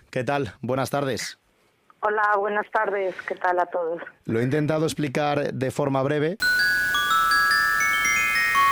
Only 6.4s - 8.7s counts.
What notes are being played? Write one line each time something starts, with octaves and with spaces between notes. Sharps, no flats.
F#6
G#6
D6
E6
G#6
A6
C#7
G7
C7
D#7
A#6
C#6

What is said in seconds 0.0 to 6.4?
¿Qué tal? Buenas tardes. Hola, buenas tardes. ¿Qué tal a todos? Lo he intentado explicar de forma breve.